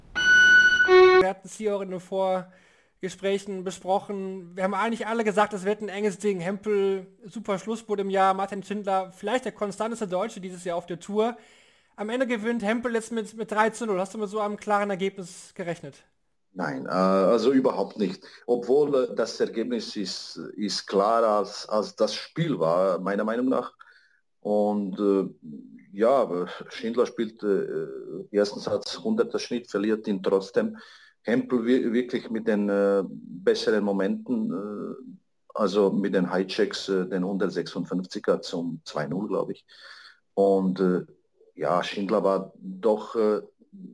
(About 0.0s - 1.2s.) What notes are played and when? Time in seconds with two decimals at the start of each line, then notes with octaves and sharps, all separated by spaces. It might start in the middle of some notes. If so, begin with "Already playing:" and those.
0.17 F#6
0.88 F#4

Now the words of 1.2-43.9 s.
Wir hatten es hier auch in den Vor Gesprächen besprochen. Wir haben eigentlich alle gesagt, es wird ein enges Ding. Hempel, super Schlussboot im Jahr. Martin Schindler, vielleicht der konstanteste Deutsche dieses Jahr auf der Tour. Am Ende gewinnt Hempel jetzt mit, mit 3 zu 0. Hast du mit so einem klaren Ergebnis gerechnet? Nein, äh, also überhaupt nicht. Obwohl äh, das Ergebnis ist, ist klarer als, als das Spiel war, meiner Meinung nach. Und äh, ja, Schindler spielt äh, ersten Satz 100er Schnitt, verliert ihn trotzdem. Hempel wirklich mit den äh, besseren Momenten, äh, also mit den Highchecks, äh, den 156er zum 2-0, glaube ich. Und äh, ja, Schindler war doch ein äh,